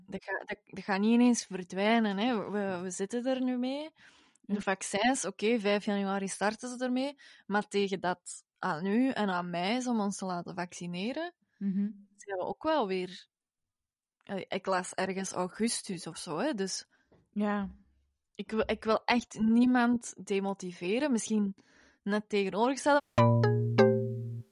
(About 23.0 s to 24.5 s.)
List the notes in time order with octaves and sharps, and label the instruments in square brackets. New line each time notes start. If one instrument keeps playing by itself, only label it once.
[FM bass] A#2 [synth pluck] D5 B5
[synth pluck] G#4
A3 G4 C5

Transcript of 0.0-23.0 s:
Dat gaat, dat, dat gaat niet ineens verdwijnen. Hè. We, we zitten er nu mee. De vaccins, oké, 5 januari starten ze ermee. Maar tegen dat aan u en aan mij is om ons te laten vaccineren, Mhm. zijn we ook wel weer. Ik las ergens augustus of zo, hè. Dus Ja. Ik wil, ik wil echt niemand demotiveren. Misschien net tegenovergestelde,